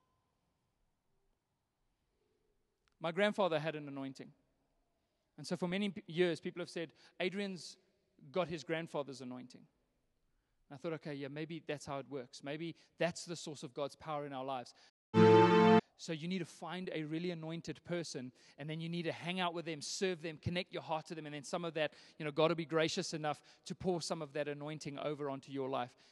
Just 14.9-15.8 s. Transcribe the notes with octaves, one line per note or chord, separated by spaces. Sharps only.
A2 F3 A4